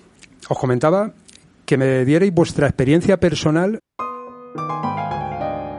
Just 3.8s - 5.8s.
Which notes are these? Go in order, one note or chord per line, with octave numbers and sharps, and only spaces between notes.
B3 C6 D#6
B3
D#3 D6
G#5 C6
G#2 G5 B5
F5 G#5
D2 G#5
G5
F5
D4 D#5 G5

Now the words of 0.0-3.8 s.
os comentaba que me dierais vuestra experiencia personal.